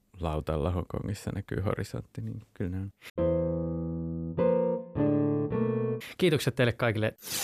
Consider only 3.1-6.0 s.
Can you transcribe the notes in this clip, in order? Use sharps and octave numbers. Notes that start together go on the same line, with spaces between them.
E2 E4 C5
F3 A#3 B4 C5
A2 D3 G#3 D4
B2 A3 A#3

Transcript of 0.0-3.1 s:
lautalla Hongkongissa näkyy horisontti, niin kyllä ne on.